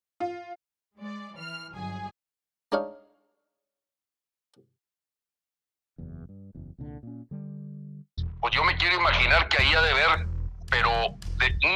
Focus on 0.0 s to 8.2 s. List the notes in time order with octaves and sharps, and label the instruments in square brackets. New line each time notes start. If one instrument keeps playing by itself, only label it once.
[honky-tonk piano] F4
[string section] G#3 D5
E3 F6
G1 F#3 G#4 G#5
[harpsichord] G#3 D4 D#4 C#5 F5
[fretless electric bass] F#1 E2
G2
F#1 E2
C2 A#2 D3
A#2 C#4
D3 G3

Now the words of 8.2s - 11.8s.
pues yo me quiero imaginar que ahí ha de ver, pero de